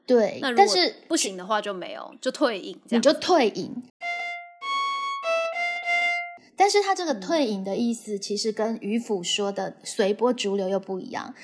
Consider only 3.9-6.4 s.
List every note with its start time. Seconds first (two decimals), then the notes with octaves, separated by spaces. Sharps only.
4.02 F5
4.64 C#6
5.24 E5
5.55 F5
5.85 F5